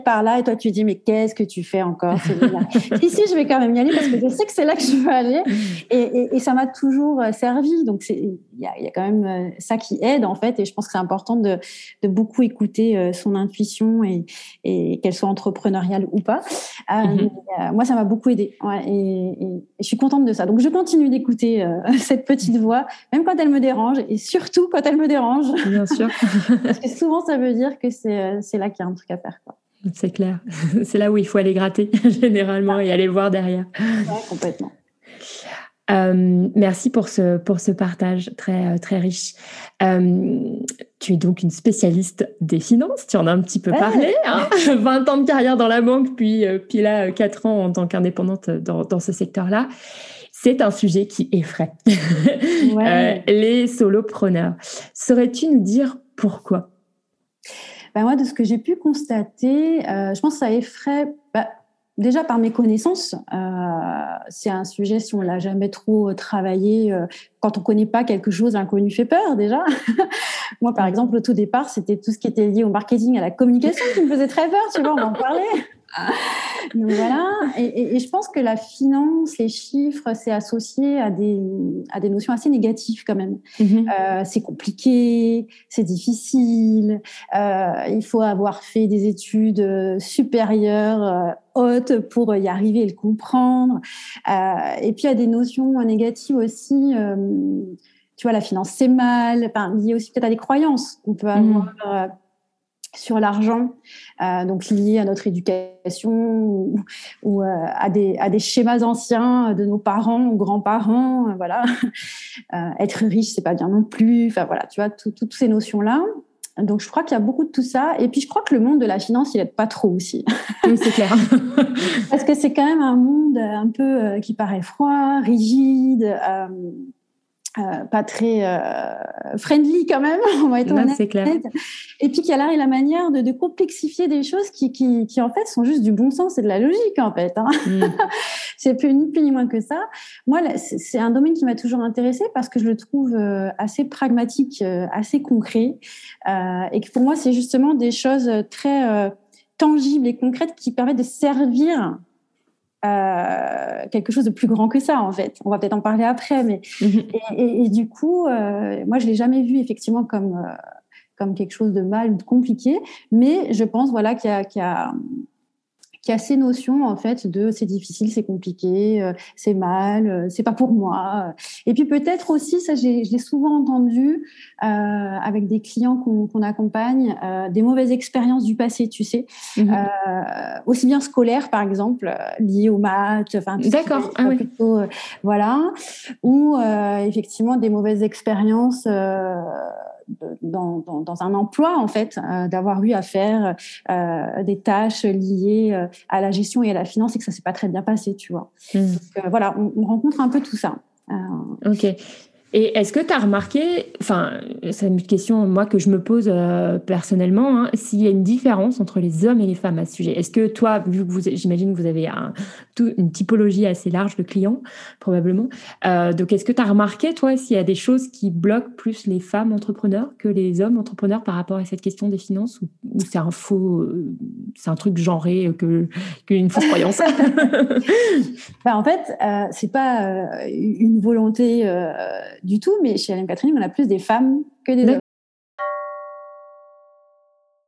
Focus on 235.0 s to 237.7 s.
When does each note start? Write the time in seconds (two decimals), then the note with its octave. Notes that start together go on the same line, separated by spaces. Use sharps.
235.59 D5 G5 C#6 F6 A#6 B6